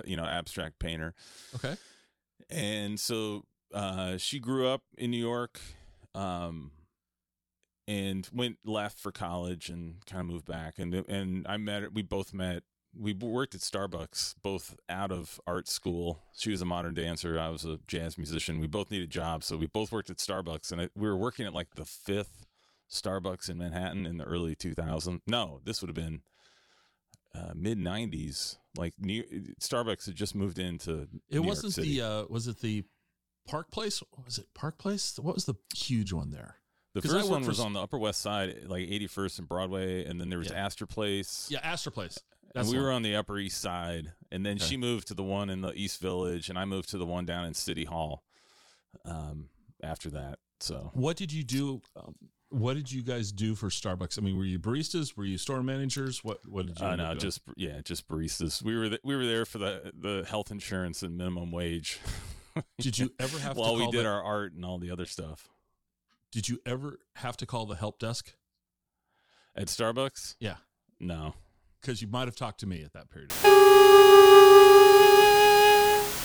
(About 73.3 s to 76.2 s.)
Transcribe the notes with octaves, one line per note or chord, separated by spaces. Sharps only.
G4 G#4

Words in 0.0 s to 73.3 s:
you know, abstract painter. Okay. and so uh, she grew up in New York, um, and went left for college and kind of moved back. and And I met. We both met. We worked at Starbucks, both out of art school. She was a modern dancer. I was a jazz musician. We both needed jobs, so we both worked at Starbucks. And I, we were working at like the fifth Starbucks in Manhattan in the early 2000s. No, this would have been uh, mid 90s. Like New, Starbucks had just moved into. It New wasn't City. the uh was it the Park Place? Was it Park Place? What was the huge one there? The first one was on the Upper West Side, like 81st and Broadway, and then there was Yeah. Astor Place. Yeah, Astor Place. and we the were on the Upper East Side, and then Okay. she moved to the one in the East Village, and I moved to the one down in City Hall. Um, after that, so What did you do? Um, what did you guys do for Starbucks? I mean, were you baristas? Were you store managers? What What did you? uh, no, just yeah, just baristas. We were th- we were there for the the health insurance and minimum wage Did you ever have to while we did the, our art and all the other stuff Did you ever have to call the help desk? at Starbucks. Yeah. No, because you might have talked to me at that period